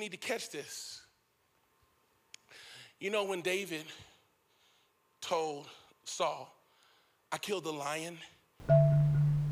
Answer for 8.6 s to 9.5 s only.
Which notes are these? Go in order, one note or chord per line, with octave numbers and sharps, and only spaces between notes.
D3 E5
D3
D3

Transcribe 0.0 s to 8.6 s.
need to catch this. You know, when David told Saul, I killed the lion